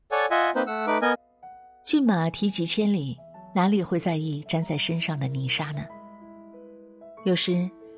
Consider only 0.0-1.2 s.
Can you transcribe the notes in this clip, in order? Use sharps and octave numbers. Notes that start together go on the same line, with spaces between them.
A4 C#5 D5 F#5 G#5
F4 D#5 E5 F#5 G#5
A#3 C4 D#4 B4 C5
A3 F#5 E6
A3 D#4 B4 D6
B3 A#4 D#5 G#5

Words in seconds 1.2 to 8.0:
骏马蹄疾千里，哪里会在意粘在身上的泥沙呢？有时，